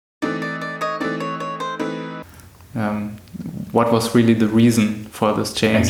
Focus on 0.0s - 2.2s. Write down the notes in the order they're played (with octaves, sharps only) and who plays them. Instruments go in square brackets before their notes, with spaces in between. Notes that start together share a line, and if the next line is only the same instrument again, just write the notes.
[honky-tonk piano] E3 A3 C4 D#4 [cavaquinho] D5
[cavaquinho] D5
D5
C#5 D#5
[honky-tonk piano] E3 A3 C4 D#4 [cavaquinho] D5
[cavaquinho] C#5
C#5
C5
[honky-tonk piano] E3 A3 C4 D#4 [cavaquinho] B4